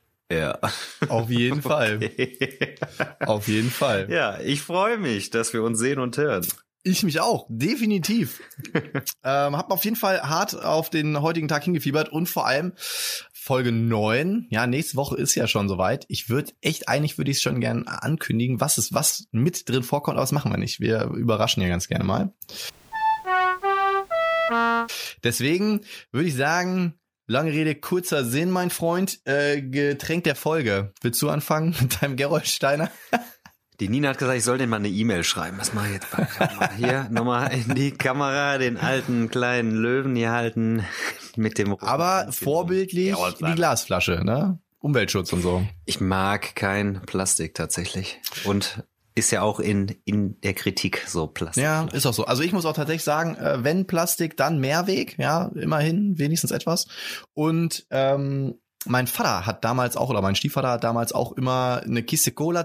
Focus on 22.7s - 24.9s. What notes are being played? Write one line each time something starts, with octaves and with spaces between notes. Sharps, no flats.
A5
F#4
G4
E5
A#3